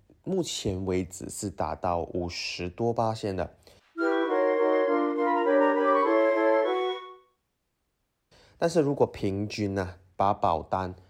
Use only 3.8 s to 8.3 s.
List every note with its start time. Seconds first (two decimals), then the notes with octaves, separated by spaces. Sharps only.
3.97 E4 G4 B4 F6
4.11 C#6
4.26 D#4 F#4 A#4 C#5 C6
4.56 D#4 F#4 A#4 C#5
4.85 D4 F4 A#4
5.15 D4 F4 A#4 C6
5.24 B5
5.34 A#5
5.44 D4 G4 A#4 C#5 B5
5.59 A#5
5.74 D4 G4 A#4 C#5 B5
5.84 D6
5.94 C#6
6.03 E4 A4 C#5 C6
6.33 E4 A4 C#5
6.62 F#4 B4 C#6